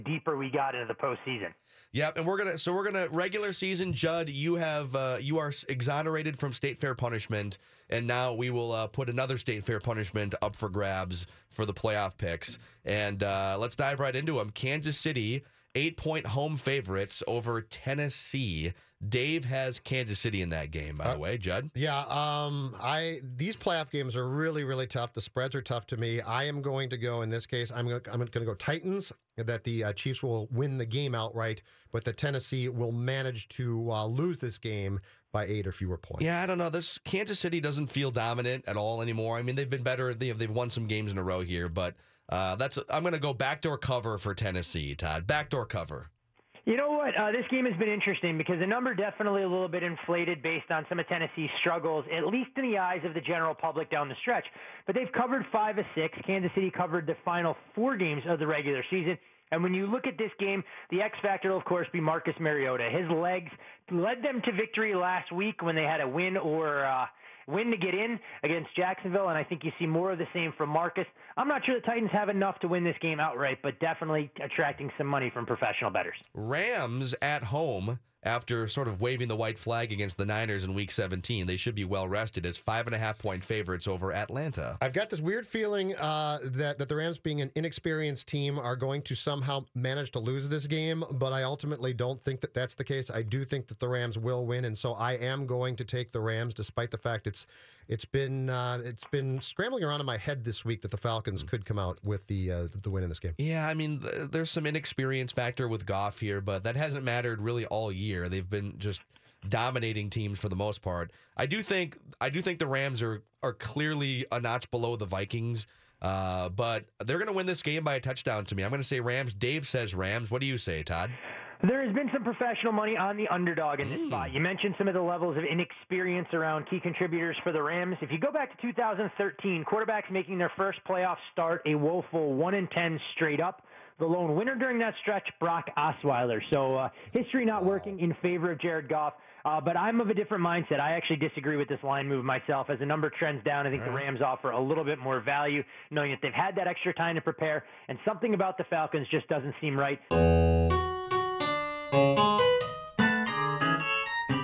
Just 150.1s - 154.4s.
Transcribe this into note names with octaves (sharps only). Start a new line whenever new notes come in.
E2
F#4
F#4
D4
C#3
G#3
B4
D#5
A3 B4 F#5 A5
D3 G#4 D5 A#5 C6
D#3 E3 C#4 G#4
A4 C#5
A#5
C#3 C4 G4 B5